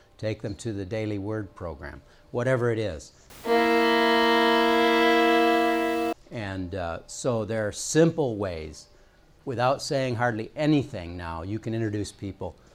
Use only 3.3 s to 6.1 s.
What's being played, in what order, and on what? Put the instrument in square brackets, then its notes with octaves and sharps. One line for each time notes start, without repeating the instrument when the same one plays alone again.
[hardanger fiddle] A#3 E4